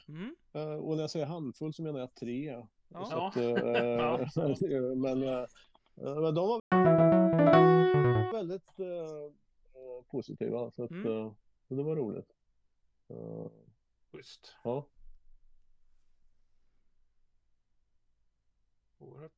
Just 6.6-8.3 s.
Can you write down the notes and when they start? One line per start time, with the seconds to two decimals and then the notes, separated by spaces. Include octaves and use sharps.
6.72 F#3 F#4
6.85 E3 E4
6.98 E3 E4
7.12 F#3
7.33 E3
7.39 D4
7.46 E4
7.53 E3 F#4
7.94 D3
8.04 B2
8.15 A2